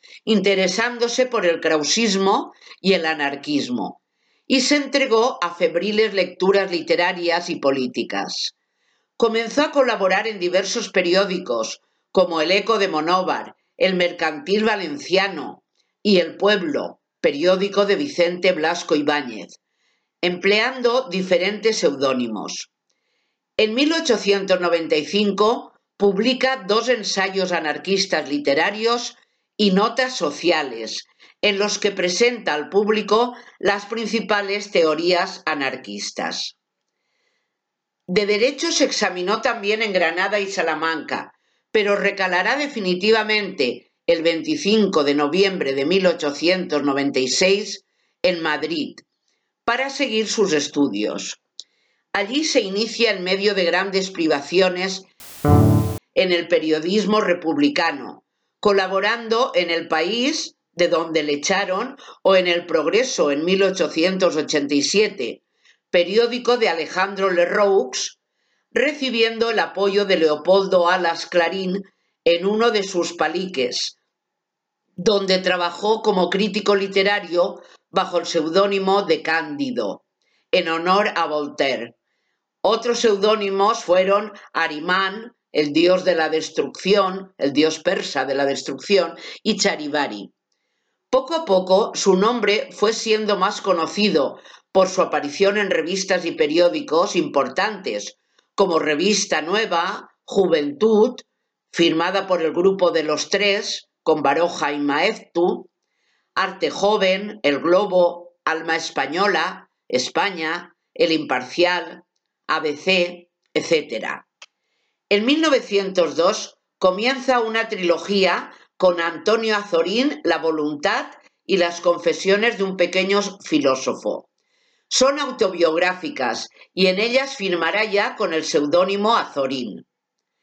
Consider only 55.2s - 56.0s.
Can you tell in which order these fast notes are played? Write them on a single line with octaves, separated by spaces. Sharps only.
D3 F#2 A2